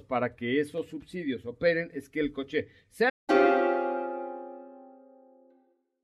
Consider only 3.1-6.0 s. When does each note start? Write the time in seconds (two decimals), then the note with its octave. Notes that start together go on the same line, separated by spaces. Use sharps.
3.29 C4 C#4 F4 G4 G#4